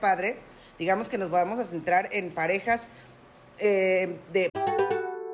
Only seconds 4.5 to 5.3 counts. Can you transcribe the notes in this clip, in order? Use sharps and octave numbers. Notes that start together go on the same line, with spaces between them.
E4 G4
F#4 A4
G4 B4
F#4 A4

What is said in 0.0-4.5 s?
Padre, digamos que nos vamos a centrar en parejas eh, de